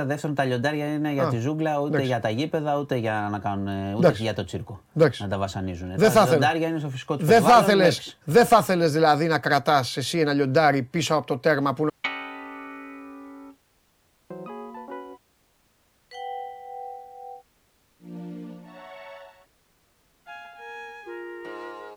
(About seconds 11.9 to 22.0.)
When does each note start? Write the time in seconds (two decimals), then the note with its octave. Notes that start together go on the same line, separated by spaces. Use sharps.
12.05 C#4 G4 A4 B4 D#5 F#5
14.30 E3 F#3 C5
14.46 A#3 F#4 G#4 C#5 B5 D#6
14.74 B4 A5
14.88 C#4 F#4 B4 F#5 B5
16.11 B4 F#5 G5
17.99 F3 A#3 D4
18.60 C#5 E5 F#5 A5 A#5 C#6
20.26 F5 G#5
20.56 A#4 G#5
21.06 F4 G#4 A#4
21.45 G#2